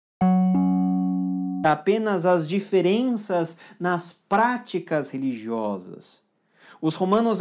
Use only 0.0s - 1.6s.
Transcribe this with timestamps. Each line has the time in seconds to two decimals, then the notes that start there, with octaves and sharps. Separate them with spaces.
0.21 F#3 F#5
0.55 C#4